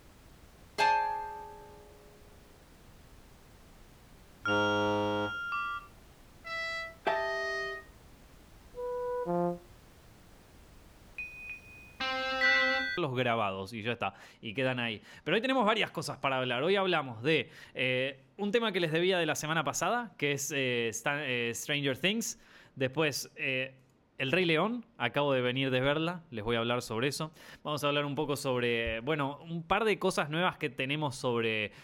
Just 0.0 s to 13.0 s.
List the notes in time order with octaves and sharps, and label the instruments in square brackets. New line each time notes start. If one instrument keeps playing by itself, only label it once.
[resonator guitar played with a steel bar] G#4 C5 D5 G#5 A5
[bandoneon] G#2 [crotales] F6 F7
[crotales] D6
[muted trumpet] E5
[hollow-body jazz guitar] G4 E5 A5 [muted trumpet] D#5
[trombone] B4
F3
[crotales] D#7
D#7
[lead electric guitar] C4
[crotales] F#6 G6 B6